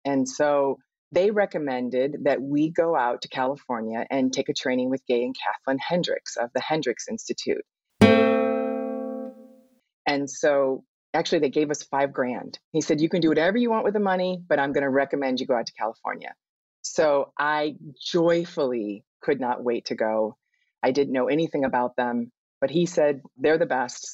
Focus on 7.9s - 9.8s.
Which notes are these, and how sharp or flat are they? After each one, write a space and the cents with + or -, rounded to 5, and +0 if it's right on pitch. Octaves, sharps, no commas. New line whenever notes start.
A3 +40 C4 +0